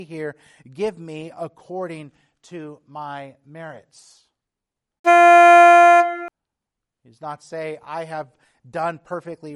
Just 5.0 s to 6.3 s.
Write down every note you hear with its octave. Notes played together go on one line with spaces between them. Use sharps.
F4